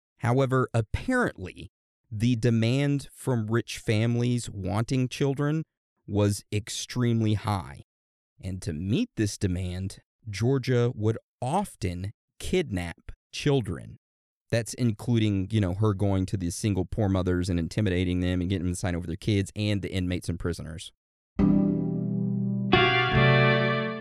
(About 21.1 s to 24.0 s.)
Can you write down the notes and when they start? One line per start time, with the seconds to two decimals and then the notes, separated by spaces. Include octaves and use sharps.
21.39 B2 E3 G3 C4 D4
22.73 B2 F#4 G4 F5 G#6 A6 D7
23.12 C3 F#3 A3 D5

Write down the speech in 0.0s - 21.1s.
However, apparently, the demand from rich families wanting children was extremely high. And to meet this demand, Georgia would often kidnap children. That's including, you know, her going to these single poor mothers and intimidating them and getting them to sign over their kids and the inmates and prisoners.